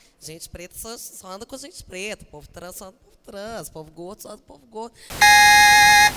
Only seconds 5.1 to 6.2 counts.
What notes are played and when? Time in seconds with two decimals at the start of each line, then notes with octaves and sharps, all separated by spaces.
5.21 G#5 A#6 C7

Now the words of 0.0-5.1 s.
gente preta só, só anda com gente preta, povo trans só anda com povo trans, povo gordo só anda com povo gordo.